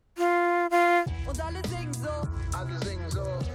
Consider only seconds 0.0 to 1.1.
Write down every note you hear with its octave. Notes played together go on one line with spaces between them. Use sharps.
F4
F4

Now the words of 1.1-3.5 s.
Und alle singen so, Alle singen so